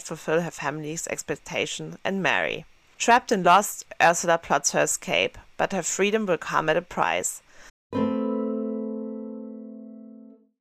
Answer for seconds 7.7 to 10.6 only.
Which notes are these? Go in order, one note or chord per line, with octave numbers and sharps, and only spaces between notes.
A3 C4 B4